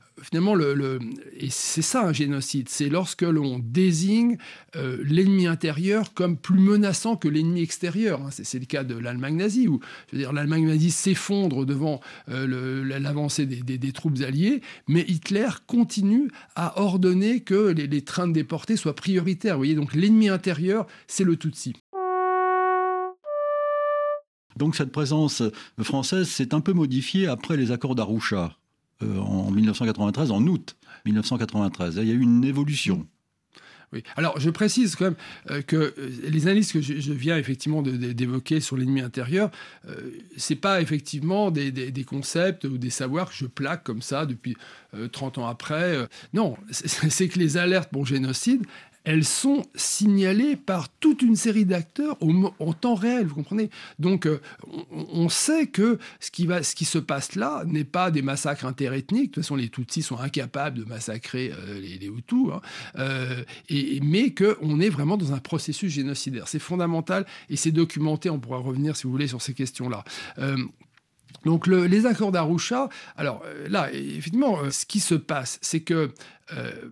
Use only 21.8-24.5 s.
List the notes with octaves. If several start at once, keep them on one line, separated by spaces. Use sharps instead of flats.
F#4
D5